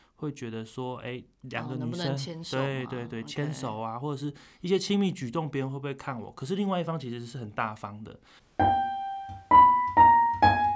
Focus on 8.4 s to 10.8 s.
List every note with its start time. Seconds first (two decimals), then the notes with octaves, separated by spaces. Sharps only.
8.60 G5
9.51 B5
9.97 A#5
10.42 G#5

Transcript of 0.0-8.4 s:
会觉得说，哎，两个女生，对对对，牵手啊，或者是一些亲密举动，别人会不会看我？可是另外一方其实是很大方的。